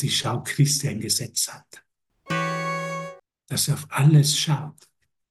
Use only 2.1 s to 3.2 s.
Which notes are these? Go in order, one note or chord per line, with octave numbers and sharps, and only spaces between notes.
E3 F#4 G4 B4 C#5 C#6